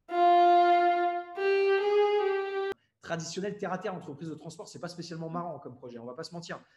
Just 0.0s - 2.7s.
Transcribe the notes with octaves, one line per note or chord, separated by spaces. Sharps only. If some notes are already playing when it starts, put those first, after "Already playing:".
F4
G4
G#4
G4